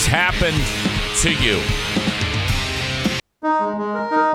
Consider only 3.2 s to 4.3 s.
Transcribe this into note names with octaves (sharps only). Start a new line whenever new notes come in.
D#4
G#3
G#3
A#4
D#4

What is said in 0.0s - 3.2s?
happened to you?